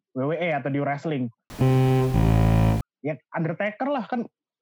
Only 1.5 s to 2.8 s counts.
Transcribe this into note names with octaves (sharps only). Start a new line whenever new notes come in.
C3
A1